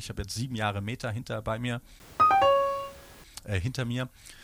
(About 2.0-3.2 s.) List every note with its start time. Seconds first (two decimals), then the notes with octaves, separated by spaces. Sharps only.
2.20 D#6
2.31 G5
2.42 C#5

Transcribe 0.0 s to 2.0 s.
Ich habe jetzt sieben Jahre Meta hinter bei mir,